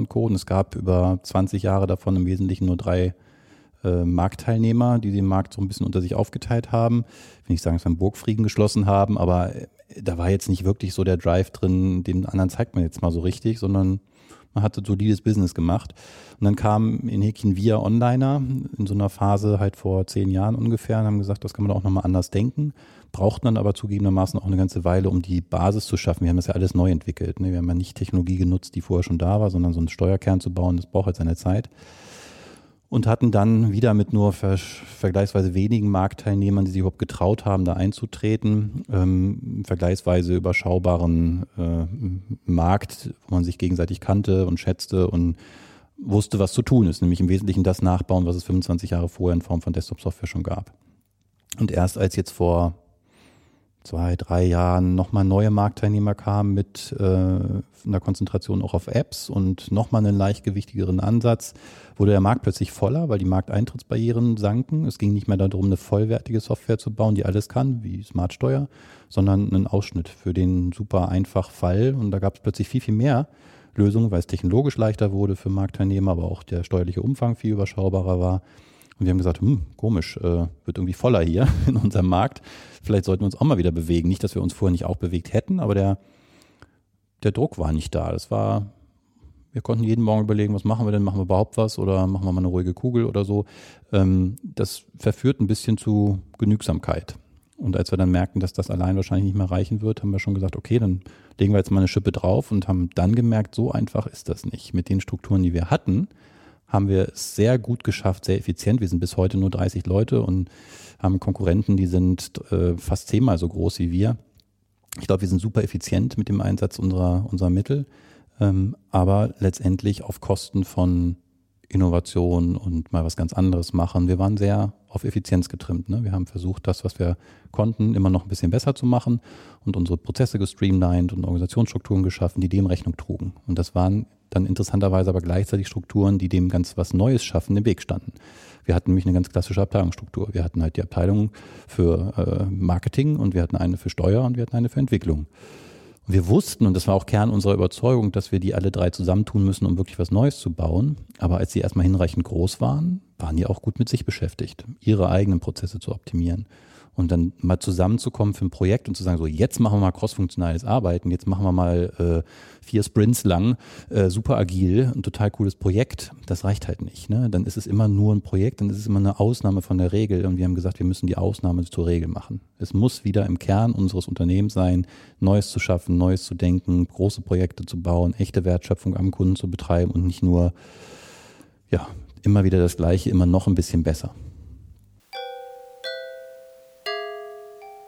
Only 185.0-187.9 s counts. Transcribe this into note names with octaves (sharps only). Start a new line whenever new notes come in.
B4 C5 G5
C5 E5 F#6
G#4 E5 F5 D6 G#6
G5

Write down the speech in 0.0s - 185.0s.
und Co. Und es gab über 20 Jahre davon im Wesentlichen nur drei äh, Marktteilnehmer, die den Markt so ein bisschen unter sich aufgeteilt haben. Ich will nicht sagen, dass wir einen Burgfrieden geschlossen haben, aber äh, da war jetzt nicht wirklich so der Drive drin, den anderen zeigt man jetzt mal so richtig, sondern man hatte solides Business gemacht. Und dann kam in Häkchen wir Onliner in so einer Phase halt vor zehn Jahren ungefähr und haben gesagt, das kann man auch nochmal anders denken. Braucht dann aber zugegebenermaßen auch eine ganze Weile, um die Basis zu schaffen. Wir haben das ja alles neu entwickelt. Ne? Wir haben ja nicht Technologie genutzt, die vorher schon da war, sondern so einen Steuerkern zu bauen, das braucht halt seine Zeit. Und hatten dann wieder mit nur ver vergleichsweise wenigen Marktteilnehmern, die sich überhaupt getraut haben, da einzutreten, ähm, vergleichsweise überschaubaren äh, Markt, wo man sich gegenseitig kannte und schätzte und wusste, was zu tun ist, nämlich im Wesentlichen das nachbauen, was es 25 Jahre vorher in Form von Desktop-Software schon gab. Und erst als jetzt vor zwei, drei Jahren nochmal neue Marktteilnehmer kamen mit äh, einer Konzentration auch auf Apps und nochmal einen leichtgewichtigeren Ansatz, wurde der Markt plötzlich voller, weil die Markteintrittsbarrieren sanken. Es ging nicht mehr darum, eine vollwertige Software zu bauen, die alles kann, wie Smartsteuer, sondern einen Ausschnitt für den super einfach Fall. Und da gab es plötzlich viel, viel mehr Lösungen, weil es technologisch leichter wurde für Marktteilnehmer, aber auch der steuerliche Umfang viel überschaubarer war. Und wir haben gesagt, hm, komisch, äh, wird irgendwie voller hier in unserem Markt. Vielleicht sollten wir uns auch mal wieder bewegen. Nicht, dass wir uns vorher nicht auch bewegt hätten, aber der, der Druck war nicht da. Das war, wir konnten jeden Morgen überlegen, was machen wir denn? Machen wir überhaupt was oder machen wir mal eine ruhige Kugel oder so? Ähm, das verführt ein bisschen zu Genügsamkeit. Und als wir dann merkten, dass das allein wahrscheinlich nicht mehr reichen wird, haben wir schon gesagt, okay, dann legen wir jetzt mal eine Schippe drauf und haben dann gemerkt, so einfach ist das nicht. Mit den Strukturen, die wir hatten, haben wir es sehr gut geschafft, sehr effizient. Wir sind bis heute nur 30 Leute und haben Konkurrenten, die sind äh, fast zehnmal so groß wie wir. Ich glaube, wir sind super effizient mit dem Einsatz unserer, unserer Mittel, ähm, aber letztendlich auf Kosten von Innovation und mal was ganz anderes machen. Wir waren sehr auf Effizienz getrimmt. Ne? Wir haben versucht, das, was wir konnten, immer noch ein bisschen besser zu machen und unsere Prozesse gestreamlined und Organisationsstrukturen geschaffen, die dem Rechnung trugen. Und das waren dann interessanterweise aber gleichzeitig Strukturen, die dem ganz was Neues schaffen, im Weg standen. Wir hatten nämlich eine ganz klassische Abteilungsstruktur. Wir hatten halt die Abteilung für äh, Marketing und wir hatten eine für Steuer und wir hatten eine für Entwicklung. Und wir wussten, und das war auch Kern unserer Überzeugung, dass wir die alle drei zusammentun müssen, um wirklich was Neues zu bauen. Aber als sie erstmal hinreichend groß waren, waren die auch gut mit sich beschäftigt, ihre eigenen Prozesse zu optimieren und dann mal zusammenzukommen für ein Projekt und zu sagen, so jetzt machen wir mal crossfunktionales Arbeiten, jetzt machen wir mal äh, vier Sprints lang, äh, super agil, ein total cooles Projekt, das reicht halt nicht. Ne? Dann ist es immer nur ein Projekt, dann ist es immer eine Ausnahme von der Regel und wir haben gesagt, wir müssen die Ausnahme zur Regel machen. Es muss wieder im Kern unseres Unternehmens sein, Neues zu schaffen, Neues zu denken, große Projekte zu bauen, echte Wertschöpfung am Kunden zu betreiben und nicht nur ja, immer wieder das Gleiche, immer noch ein bisschen besser.